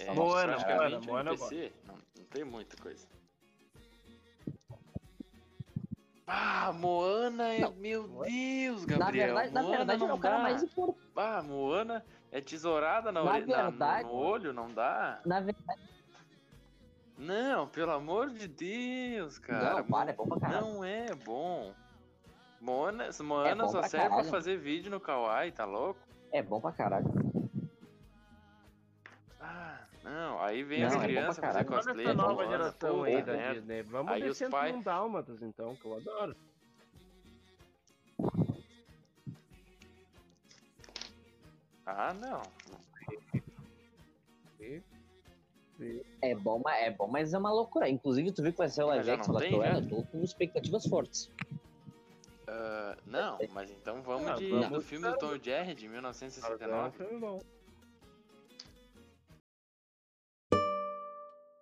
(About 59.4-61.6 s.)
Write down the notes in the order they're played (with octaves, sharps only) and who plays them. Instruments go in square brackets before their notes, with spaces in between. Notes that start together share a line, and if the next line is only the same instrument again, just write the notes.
[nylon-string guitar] D5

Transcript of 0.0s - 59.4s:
é, Nossa, Moana, Moana, Moana. Não, não tem muita coisa. Ah, Moana é. Não. Meu Deus, Na Gabriel. verdade, na Moana verdade ele é não o cara dá. mais importante. Ah, Moana é tesourada na, Na na- no- verdade- no olho, não dá? Na verdade, Não, pelo amor de Deus, cara. não, para, é bom pra caralho. Não é bom. Moana, Moana É só pra serve pra caralho. fazer vídeo no Kawaii, tá louco? É bom pra caralho. Ah, não. Aí vem Não, as é pra crianças fazer cosplay. essa de nova Moana, geração aí da. Disney. Vamos Aí os se pai- um Dálmatas, então, que eu adoro. Ah, não. É bom, mas é bom, mas é uma loucura. Inclusive, tu viu que vai ser o live action da Cruella? Tô com expectativas fortes. Ah, não, mas então vamos Ah, de, vamos- do filme do Tom Jerry de É um 1969. filme bom.